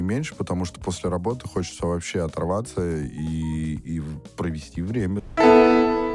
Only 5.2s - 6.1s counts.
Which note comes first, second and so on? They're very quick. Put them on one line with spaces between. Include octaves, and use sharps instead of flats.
E4 A4 B3